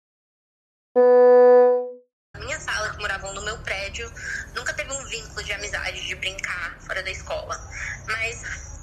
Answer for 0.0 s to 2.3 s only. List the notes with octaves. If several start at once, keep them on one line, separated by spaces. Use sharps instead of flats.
B3